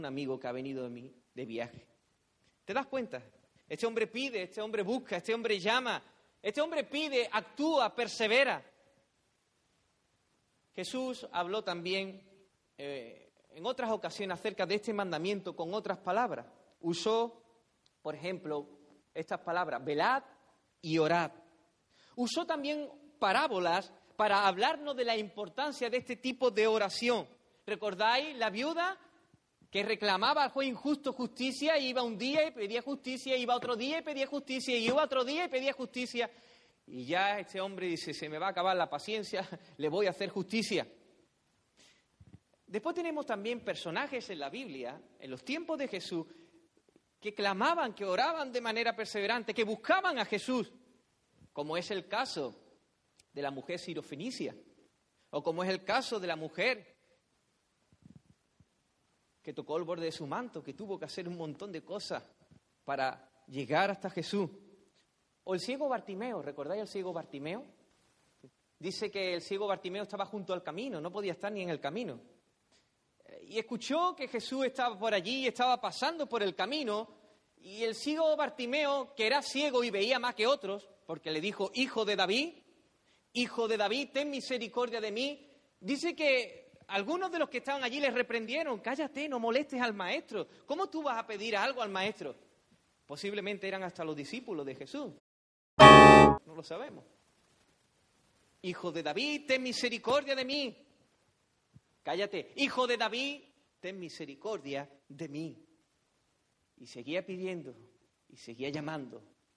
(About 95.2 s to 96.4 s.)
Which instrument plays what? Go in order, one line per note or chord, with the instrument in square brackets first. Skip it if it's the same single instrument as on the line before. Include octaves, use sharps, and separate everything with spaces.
[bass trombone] D2 [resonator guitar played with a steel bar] C#3 G#3 [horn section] G4 D#5 A5